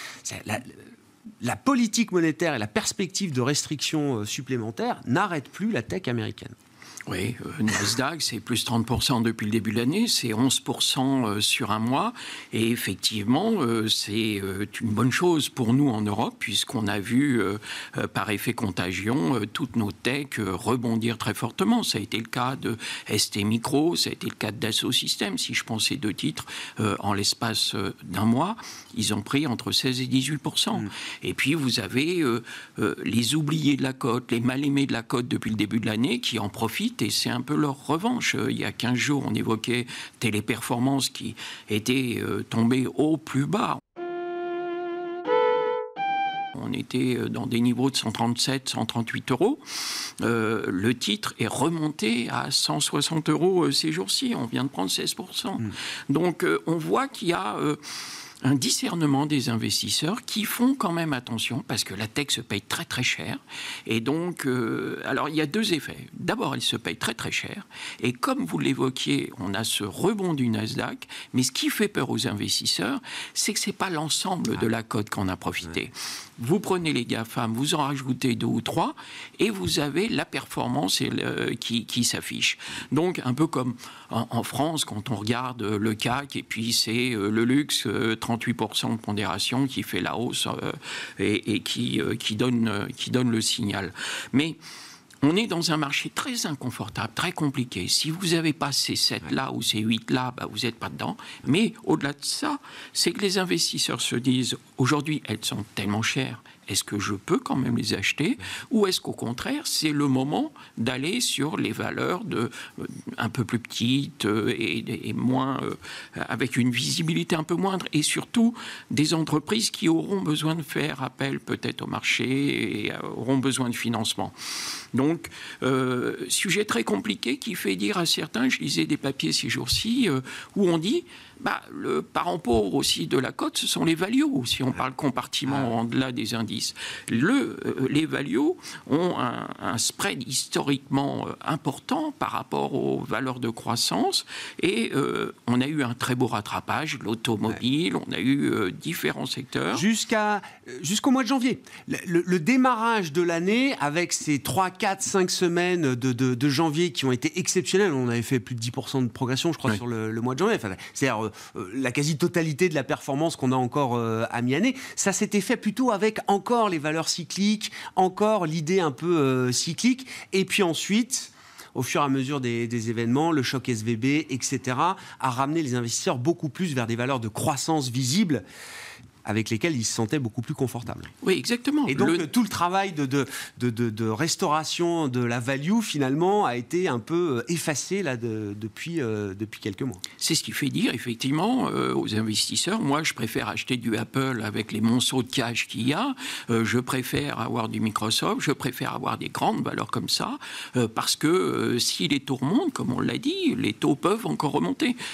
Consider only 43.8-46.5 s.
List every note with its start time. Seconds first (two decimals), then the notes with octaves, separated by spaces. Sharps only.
43.97 F4
45.25 A4 B4
45.97 G5